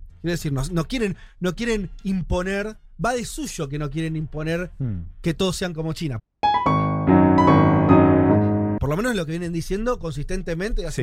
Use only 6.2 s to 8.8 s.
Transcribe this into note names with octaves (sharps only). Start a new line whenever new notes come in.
G#5
B5
G#1 C#6
F#2 F#3 D#4
B5
G#1 C#6
F#2 F#3 D#4 D#6
G#2